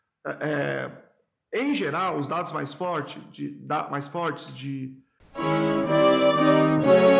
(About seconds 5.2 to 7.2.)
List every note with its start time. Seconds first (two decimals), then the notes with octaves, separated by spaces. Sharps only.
5.38 D#3 G#3 C#4 E4 C#5
5.86 D#3 G3 C4 E4 D5
6.35 D#3 G3 C4 D#4
6.82 C#3 F#3 A3 C#4 C#5